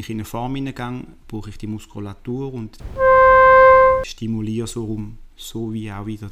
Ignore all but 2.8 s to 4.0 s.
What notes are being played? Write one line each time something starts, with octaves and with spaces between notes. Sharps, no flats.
C5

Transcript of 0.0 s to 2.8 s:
ich in eine Form hineingehe, brauche ich die Muskulatur und